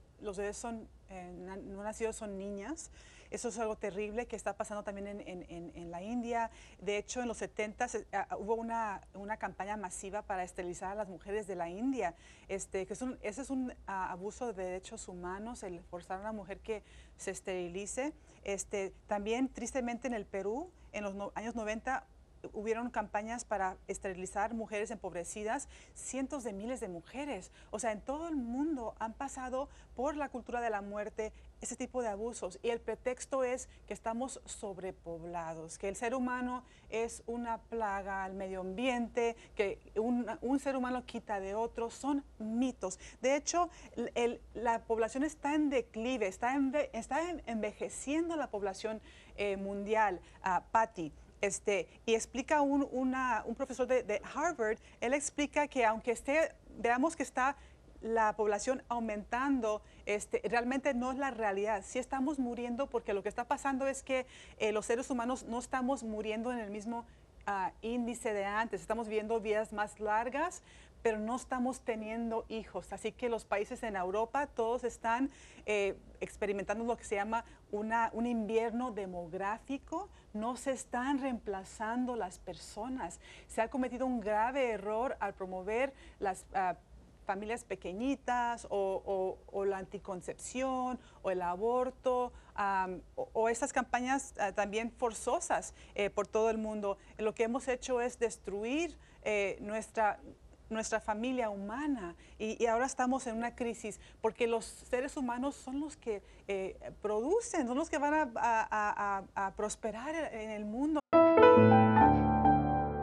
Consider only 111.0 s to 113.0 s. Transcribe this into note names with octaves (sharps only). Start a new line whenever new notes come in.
E4 E5
A4
B4
A2
G5
A5
D2 G5
D3 G5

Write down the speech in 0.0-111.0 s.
los bebés son eh, no nacidos son niñas. Eso es algo terrible que está pasando también en, la India. De hecho, en los 70 ah, hubo una, campaña masiva para esterilizar a las mujeres de la India. Este, que es un, ese es un ah, abuso de derechos humanos, el forzar a una mujer que se esterilice. Este, también, tristemente, en el Perú, en los años 90 hubieron campañas para esterilizar mujeres empobrecidas, cientos de miles de mujeres. O sea, en todo el mundo han pasado por la cultura de la muerte ese tipo de abusos y el pretexto es que estamos sobrepoblados, que el ser humano es una plaga al medio ambiente, que un, ser humano quita de otro, son mitos. De hecho, la población está en declive, está, envejeciendo la población eh, mundial, uh. Este, y explica un, un profesor de, Harvard, él explica que aunque esté, veamos que está la población aumentando, este, realmente no es la realidad. Sí estamos muriendo porque lo que está pasando es que eh, los seres humanos no estamos muriendo en el mismo ah, índice de antes, estamos viviendo vidas más largas, pero no estamos teniendo hijos. Así que los países en Europa todos están eh, experimentando lo que se llama un invierno demográfico. No se están reemplazando las personas. Se ha cometido un grave error al promover las... Uh, familias pequeñitas o, la anticoncepción o el aborto o, esas campañas ah, también forzosas eh, por todo el mundo. Lo que hemos hecho es destruir eh, nuestra, nuestra familia humana y, ahora estamos en una crisis porque los seres humanos son los que eh, producen, son los que van a, prosperar en el mundo.